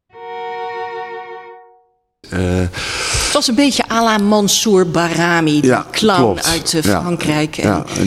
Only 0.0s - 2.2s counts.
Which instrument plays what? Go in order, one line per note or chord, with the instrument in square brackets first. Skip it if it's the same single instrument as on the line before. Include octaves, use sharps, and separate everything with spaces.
[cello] F#4 A#4